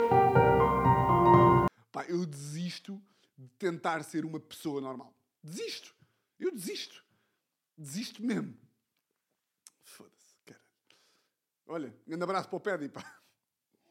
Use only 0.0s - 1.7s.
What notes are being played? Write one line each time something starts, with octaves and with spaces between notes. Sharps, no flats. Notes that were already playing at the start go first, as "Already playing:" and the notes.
Already playing: A#3 A#4
C3 G4
C2 A#4
A#3 C6
C3 A#5
F3 C6
A#5
C2 C6